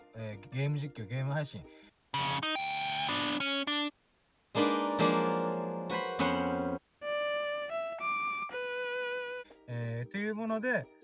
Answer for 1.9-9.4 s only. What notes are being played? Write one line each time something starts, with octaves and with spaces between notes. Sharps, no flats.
F2 C#3
D#4
D2 G5
B3 D4
C#4
D4
G#3 A#3 D4 D#4 B4 D5
F3 F#3 G#3 A#3 D4
F#4 B4 C5 B5
F2 B3 C#4 C5 F#5
D5
E5
D6
B4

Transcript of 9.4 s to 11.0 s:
えー、というもので、